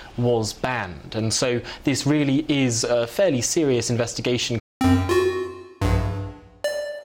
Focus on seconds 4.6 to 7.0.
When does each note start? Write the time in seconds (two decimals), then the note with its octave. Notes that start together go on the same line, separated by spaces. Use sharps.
4.81 F#2 C4
5.09 F4 F#4
5.82 A#1 G2
6.64 D5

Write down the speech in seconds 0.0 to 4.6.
was banned. And so this really is a fairly serious investigation.